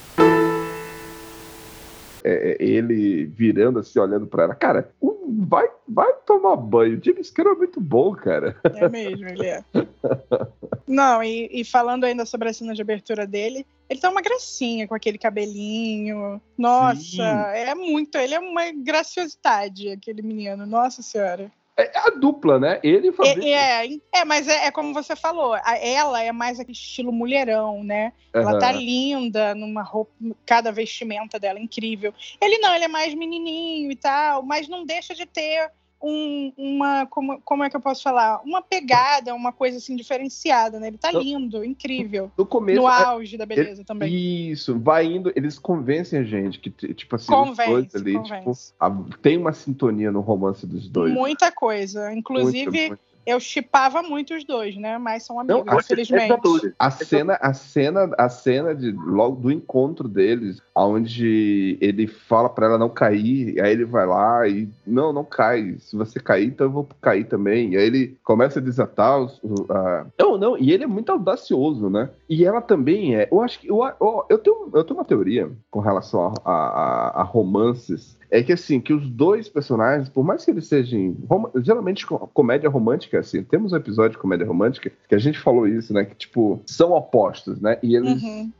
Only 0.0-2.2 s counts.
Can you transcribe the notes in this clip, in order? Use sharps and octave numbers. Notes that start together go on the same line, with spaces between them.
E3 A4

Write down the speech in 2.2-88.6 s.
é, é, ele virando assim, olhando pra ela. Cara, vai, vai tomar banho. O James Cameron é muito bom, cara. É mesmo, ele é. Não, e, e falando ainda sobre a cena de abertura dele, ele tá uma gracinha com aquele cabelinho. Nossa, Sim. é muito. Ele é uma graciosidade, aquele menino. Nossa Senhora. É a dupla, né? Ele e Fabrício. É, é, é, mas é, é como você falou, a- ela é mais aquele estilo mulherão, né? Ela tá linda numa roupa, cada vestimenta dela é incrível. Ele não, ele é mais menininho e tal, mas não deixa de ter um- uma, como, como é que eu posso falar? Uma pegada, uma coisa assim diferenciada, né? Ele tá lindo, incrível. No começo. No é- auge da beleza também. Isso, vai indo, eles convencem a gente que, tipo assim, Convence, os dois ali, convence. tipo, a- tem uma sintonia no romance dos dois. Muita coisa. Inclusive, Muito, muito. Eu chipava muito os dois, né? Mas são amigos, Não, infelizmente. A cena, a cena, a cena de logo do encontro deles, onde ele fala pra ela não cair, aí ele vai lá e não, não cai. Se você cair, então eu vou cair também. E aí ele começa a desatar os, a... Não, não, e ele é muito audacioso, né? E ela também é. Eu acho que eu, eu, eu tenho, eu tenho uma teoria com relação a- a- a romances é que assim, que os dois personagens, por mais que eles sejam. Geralmente, co- comédia romântica, assim, temos um episódio de comédia romântica que a gente falou isso, né? Que, tipo, são opostos, né? E eles, Uhum.